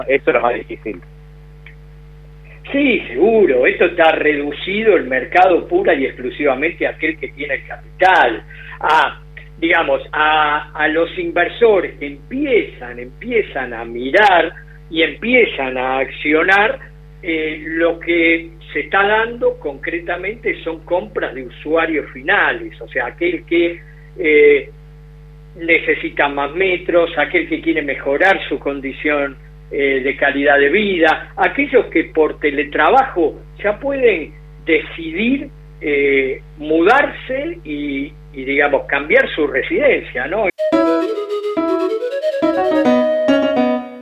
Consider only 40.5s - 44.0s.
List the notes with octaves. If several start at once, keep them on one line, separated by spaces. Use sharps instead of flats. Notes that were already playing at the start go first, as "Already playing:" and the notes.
D#5
E4 C#5
B4
F#4
A4
G#4
G#4
G#4
E4
F#4
F#4
A4
B4
C#5
D#5
C#5
E4 D#5
C#5
F#4
D#5
D#4
C#5
B3 D#5
C#4
C#4
B3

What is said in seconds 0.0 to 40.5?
Eso es lo más difícil. Sí, seguro. Esto está reducido el mercado pura y exclusivamente a aquel que tiene el capital, a digamos a, a los inversores que empiezan empiezan a mirar y empiezan a accionar eh, lo que se está dando concretamente son compras de usuarios finales, o sea, aquel que eh, necesita más metros, aquel que quiere mejorar su condición eh, de calidad de vida, aquellos que por teletrabajo ya pueden decidir eh, mudarse y, digamos, cambiar su residencia, ¿no?